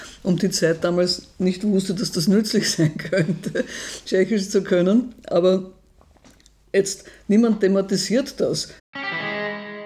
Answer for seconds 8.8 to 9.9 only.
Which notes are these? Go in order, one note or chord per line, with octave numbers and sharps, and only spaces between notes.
C#4
G4
E3
G#3